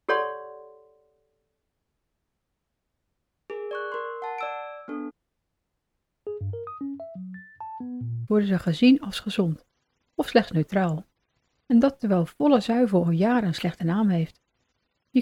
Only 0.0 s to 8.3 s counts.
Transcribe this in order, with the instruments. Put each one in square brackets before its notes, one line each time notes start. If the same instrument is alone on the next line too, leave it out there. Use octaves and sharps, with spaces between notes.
[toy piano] G4 A4 C#5 D5 F#5 C6
[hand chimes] G#4 A#4
D5 C#6 F#6
A#4 C6
F#5 A5
D5 E6 D7
B3 D4 A4
[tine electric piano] G#4
G2
A#4
D#6
C#4
E5
F#3
A6
A5
B3
A#2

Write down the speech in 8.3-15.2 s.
worden ze gezien als gezond, of slechts neutraal. En dat terwijl volle zuivel al jaren een slechte naam heeft. Je